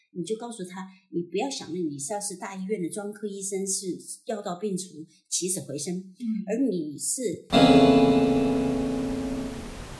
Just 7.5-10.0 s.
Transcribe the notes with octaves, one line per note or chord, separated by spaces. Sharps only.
F2 C#3 E3 A#3 B3